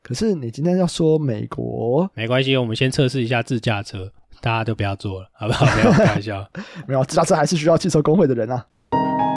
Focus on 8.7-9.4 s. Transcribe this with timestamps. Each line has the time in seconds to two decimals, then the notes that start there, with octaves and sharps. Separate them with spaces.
8.92 C3 D#3 G3 A#5
9.19 G#5